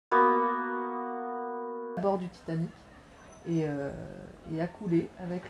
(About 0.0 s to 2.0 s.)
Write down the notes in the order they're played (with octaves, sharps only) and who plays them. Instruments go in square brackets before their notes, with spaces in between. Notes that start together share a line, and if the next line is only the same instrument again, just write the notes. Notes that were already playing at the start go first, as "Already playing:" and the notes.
[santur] A#3 B3 F#4